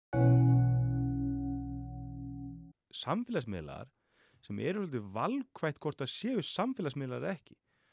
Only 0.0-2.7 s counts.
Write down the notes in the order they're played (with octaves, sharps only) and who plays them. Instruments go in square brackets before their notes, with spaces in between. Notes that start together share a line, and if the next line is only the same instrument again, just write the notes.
[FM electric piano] B1 E3 C#4 F#5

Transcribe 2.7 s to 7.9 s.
samfélagsmiðlar sem eru svolítið valkvætt hvort að séu samfélagsmiðlar ekki.